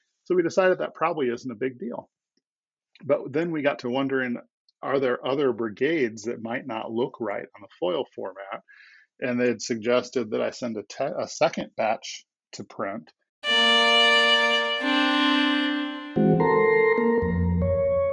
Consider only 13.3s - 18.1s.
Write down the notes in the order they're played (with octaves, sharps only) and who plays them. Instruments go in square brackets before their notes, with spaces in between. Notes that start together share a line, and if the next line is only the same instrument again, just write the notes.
[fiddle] A#3 D5
C4 D4
[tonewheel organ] E3 G#3 C4 F#4
A4 A#4 A#5 C6
A#3 A#4
F2
C#5